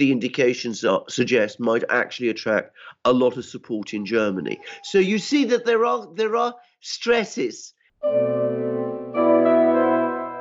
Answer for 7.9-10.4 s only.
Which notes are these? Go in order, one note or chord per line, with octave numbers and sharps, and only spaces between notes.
B2 A3 C4 D5
B2 B3 E4 D5
E5
C5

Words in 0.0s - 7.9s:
the indications are, suggest might actually attract a lot of support in Germany. So you see that there are there are stresses,